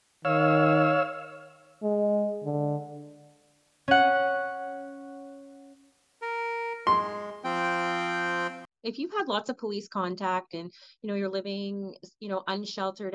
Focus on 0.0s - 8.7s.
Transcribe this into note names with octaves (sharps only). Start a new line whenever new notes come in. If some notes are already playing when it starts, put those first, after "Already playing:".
D#3 C#5 F5 E6
G#3
D3
C#4 F#5
A#4
G#3 C6
F3 C4 G5